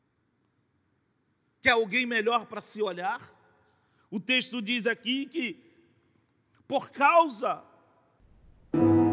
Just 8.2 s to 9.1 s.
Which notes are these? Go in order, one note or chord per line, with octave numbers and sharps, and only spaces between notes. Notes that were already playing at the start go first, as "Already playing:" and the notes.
G#2 E3 B3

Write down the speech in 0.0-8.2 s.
Quer alguém melhor para se olhar? O texto diz aqui que, por causa